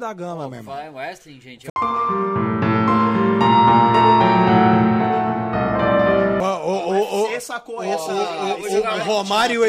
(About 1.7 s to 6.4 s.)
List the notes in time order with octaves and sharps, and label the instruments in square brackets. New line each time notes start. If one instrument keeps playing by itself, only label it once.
[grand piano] C6
A#3 D6
G3
A2
A2
A#3 C6
G3
A#2 A#5
A#2
A3 A#5
F#3 G5
A2 F#5
A2
A3 F#5
A#2
C2 D#5
C5
C2 D5
D5
G3 D#5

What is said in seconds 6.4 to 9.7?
O, o, o, Você sacou o- essa- o- o- o Romário e o da.